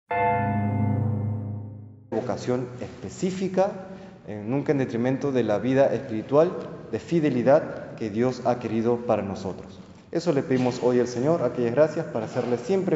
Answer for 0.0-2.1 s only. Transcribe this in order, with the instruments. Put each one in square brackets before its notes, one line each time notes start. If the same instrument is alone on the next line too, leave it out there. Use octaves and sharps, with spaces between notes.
[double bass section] D2 G#2 C3 [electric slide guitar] B4 F5 A5